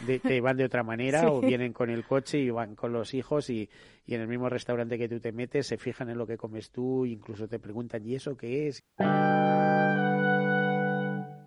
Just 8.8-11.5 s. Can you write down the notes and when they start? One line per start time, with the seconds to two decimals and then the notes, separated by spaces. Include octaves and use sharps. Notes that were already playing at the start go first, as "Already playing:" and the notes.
9.00 B2 D3 G3 G5
9.96 B4 F#5